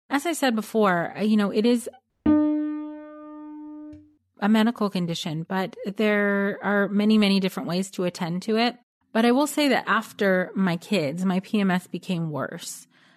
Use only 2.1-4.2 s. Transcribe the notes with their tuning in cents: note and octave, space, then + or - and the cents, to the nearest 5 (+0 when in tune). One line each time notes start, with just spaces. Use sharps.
D4 +45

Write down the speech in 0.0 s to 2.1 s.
As I said before, you know, it is